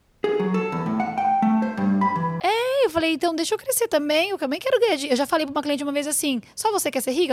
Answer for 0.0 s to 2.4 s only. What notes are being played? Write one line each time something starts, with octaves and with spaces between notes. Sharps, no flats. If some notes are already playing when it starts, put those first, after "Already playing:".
G#4
F#3
A4
E2
A2
F#5
G5
A3
C5
G2
B5
E3